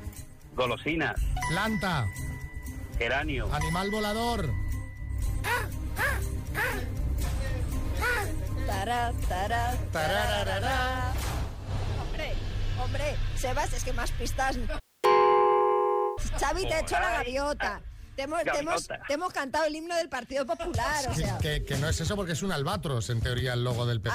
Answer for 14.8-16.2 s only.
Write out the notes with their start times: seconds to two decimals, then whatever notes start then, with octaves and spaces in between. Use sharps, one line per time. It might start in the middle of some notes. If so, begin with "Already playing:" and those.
15.04 F#4 G#4 B4 G#5 A#5 C6